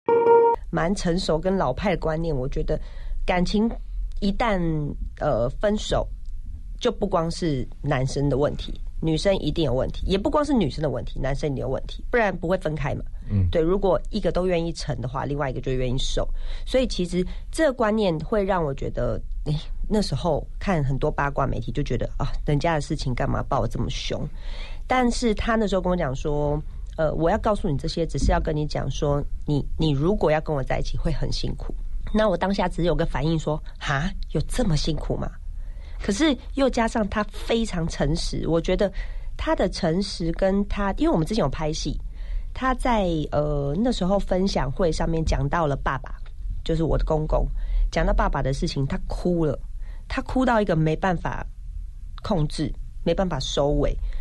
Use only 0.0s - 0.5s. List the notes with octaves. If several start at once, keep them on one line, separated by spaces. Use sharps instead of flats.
A#4
A#4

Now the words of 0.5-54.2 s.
蛮成熟跟老派的观念，我觉得感情一旦呃分手，就不光是男生的问题，女生一定有问题，也不光是女生的问题，男生也有问题，不然不会分开嘛。嗯，对，如果一个都愿意成的话，另外一个就愿意受，所以其实这个观念会让我觉得，诶，那时候看很多八卦媒体就觉得啊，人家的事情干嘛报得这么凶？但是他那时候跟我讲说，呃，我要告诉你这些，只是要跟你讲说，你你如果要跟我在一起，会很辛苦。那我当下只有个反应说，哈，有这么辛苦吗？可是又加上他非常诚实，我觉得他的诚实跟他，因为我们之前有拍戏，他在呃那时候分享会上面讲到了爸爸，就是我的公公，讲到爸爸的事情，他哭了，他哭到一个没办法控制，没办法收尾。